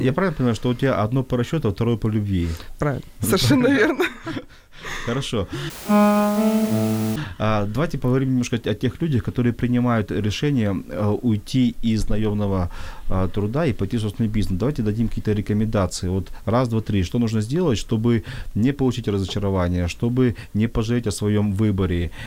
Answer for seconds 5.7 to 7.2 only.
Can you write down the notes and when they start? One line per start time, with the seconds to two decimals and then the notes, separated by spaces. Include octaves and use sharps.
5.87 G#3
6.35 A3
6.68 A2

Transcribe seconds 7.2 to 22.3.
А, давайте поговорим немножко о тех людях, которые принимают решение э, уйти из наемного а, труда и пойти в собственный бизнес. Давайте дадим какие-то рекомендации. Вот раз, два, три. Что нужно сделать, чтобы не получить разочарование, чтобы не пожалеть о своем выборе